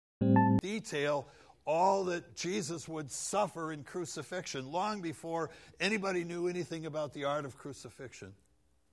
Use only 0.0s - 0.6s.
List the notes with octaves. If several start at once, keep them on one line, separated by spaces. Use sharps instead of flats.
A2 G3 C4
A5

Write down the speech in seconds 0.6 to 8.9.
detail all that Jesus would suffer in crucifixion long before anybody knew anything about the art of crucifixion.